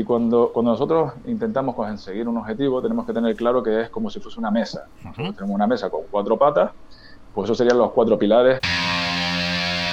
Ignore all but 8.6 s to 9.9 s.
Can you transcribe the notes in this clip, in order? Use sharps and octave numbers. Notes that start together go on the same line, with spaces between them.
F2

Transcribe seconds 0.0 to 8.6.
cuando, cuando nosotros intentamos conseguir un objetivo, tenemos que tener claro que es como si fuese una mesa. tenemos una mesa con cuatro patas, pues esos serían los cuatro pilares